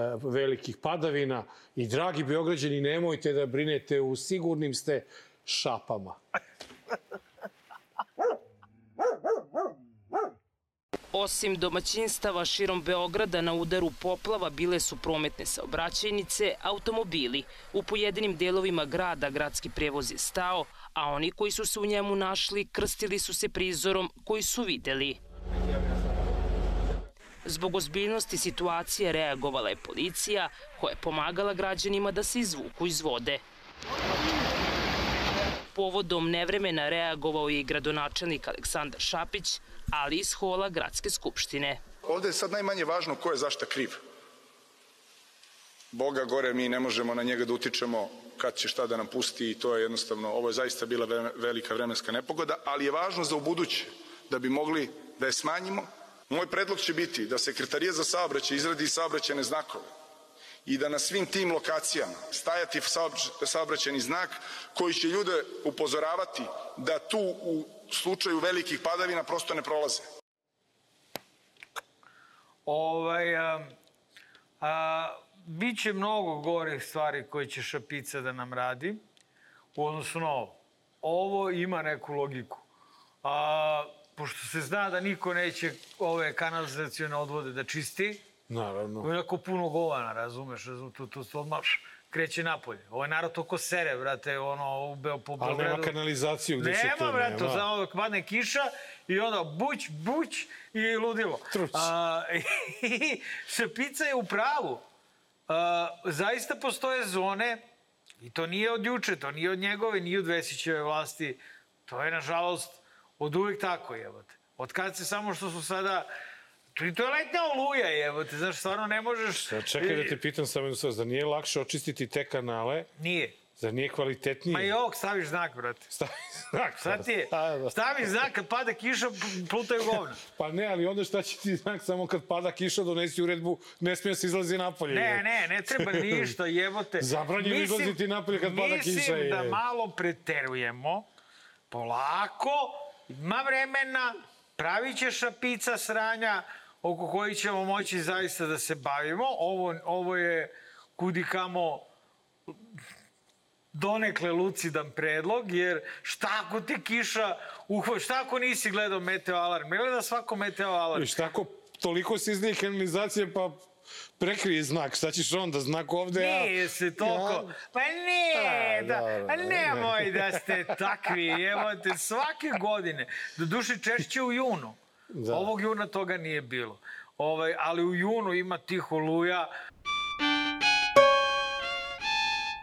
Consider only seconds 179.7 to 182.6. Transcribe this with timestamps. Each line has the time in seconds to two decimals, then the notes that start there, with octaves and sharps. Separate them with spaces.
179.86 D6
180.19 D4 G5
180.61 F#5 G#5
180.96 C#5 G#5 G6
181.61 F5
182.00 G#5 A5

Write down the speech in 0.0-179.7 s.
velikih padavina. I dragi Beograđani, nemojte da brinete, u sigurnim ste šapama. Osim domaćinstava širom Beograda na udaru poplava bile su prometne saobraćajnice, automobili. U pojedinim delovima grada gradski prevoz je stao, a oni koji su se u njemu našli krstili su se prizorom koji su videli. Zbog ozbiljnosti situacije reagovala je policija koja je pomagala građanima da se izvuku iz vode. Povodom nevremena reagovao je i gradonačelnik Aleksandar Šapić, ali iz hola Gradske skupštine. Ovde je sad najmanje važno ko je zašta kriv. Boga gore, mi ne možemo na njega da utičemo kad će šta da nam pusti i to je jednostavno, ovo je zaista bila ve- velika vremenska nepogoda, ali je važno za ubuduće da bi mogli da je smanjimo. Moj predlog će biti da sekretarija za saobraćaj izradi saobraćene znakove i da na svim tim lokacijama stajati saobrać- saobraćeni znak koji će ljude upozoravati da tu u slučaju velikih padavina prosto ne prolaze. Ovaj, a, a, biće mnogo gorih stvari koje će Šapica da nam radi u odnosu na ovo. Ovo ima neku logiku. A, pošto se zna da niko neće ove kanalizacijone odvode da čisti, Naravno. Je onako puno govana, razumeš, razumeš, to, to, to odmah kreće napolje. Ovaj narod toko sere, brate, ono, u Beo, po Ali nema Beogradu. kanalizaciju gde se Nema, to brate, nema. samo dok padne kiša i onda buć, buć i ludilo. Truć. A, i Šepica je u pravu. A, zaista postoje zone, i to nije od juče, to nije od njegove, nije od Vesićeve vlasti, to je, nažalost, od uvek tako, jebote. Od kad se samo što su sada... To, to je letnja oluja, jebote, znaš, stvarno ne možeš... Sad čekaj da te pitam samo jednu stvar, da nije lakše očistiti te kanale, Nije. da nije kvalitetnije? Ma i ovog staviš znak, brate. Stavi znak. Šta ti je? Da, da. Staviš znak, kad pada kiša, plutaju govna. Pa ne, ali onda šta će ti znak samo kad pada kiša donesi uredbu, ne smije se izlazi napolje. Ne, ne, ne treba ništa, jebote. Zabranjeno izlaziti napolje kad pada kiša, Mislim je. da malo preterujemo, polako, ima vremena, pravit će šapica sranja, oko koji ćemo moći zaista da se bavimo. Ovo, ovo je kudikamo donekle lucidan predlog, jer šta ako te kiša uhva, šta ako nisi gledao meteo alarm? Gleda svako meteo alarm. I šta ako toliko se izlije kanalizacije, pa Prekrije znak, šta ćeš onda, znak ovde, a... Nije se toliko... Ja. Pa ne, A, da, pa dobro. nemoj da ste takvi, evo te svake godine. Do duše češće u junu. Da. Ovog juna toga nije bilo. Ovaj, ali u junu ima tih oluja